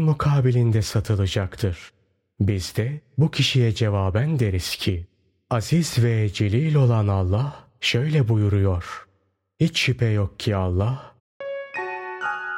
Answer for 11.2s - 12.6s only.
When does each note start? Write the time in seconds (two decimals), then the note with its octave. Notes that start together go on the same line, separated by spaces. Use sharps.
11.40 C#5
11.74 F#4 A5 A#6 D#7
12.21 G#5 D#6 F6 F#6